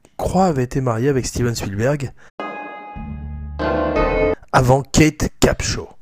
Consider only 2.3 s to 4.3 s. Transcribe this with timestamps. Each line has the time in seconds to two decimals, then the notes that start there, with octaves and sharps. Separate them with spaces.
2.40 G#4
2.96 D2
3.59 D#3 F3 A3 B3 D4 F4
3.96 E1 A#2 D3 D#3 C4 A4 B4 D#5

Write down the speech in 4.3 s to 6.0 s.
avant Kate Capshaw.